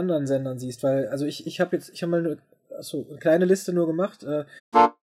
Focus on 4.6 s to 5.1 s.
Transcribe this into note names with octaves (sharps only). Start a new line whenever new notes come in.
A#3 D4 F4 A4